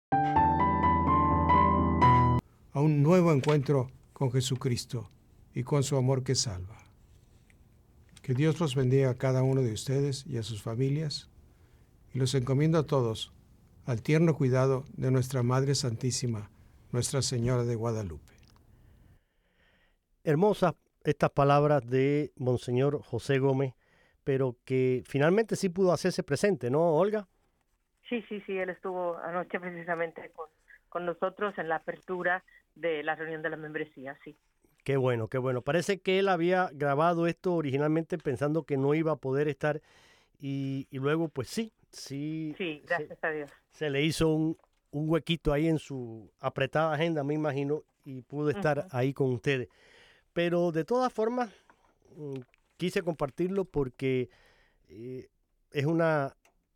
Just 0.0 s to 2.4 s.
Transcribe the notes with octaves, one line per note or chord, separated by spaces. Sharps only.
D3 G5
E2 A5
G3 B5
E2 B5
D3 C6
E2
B5
G3 C6
E2
B2 B5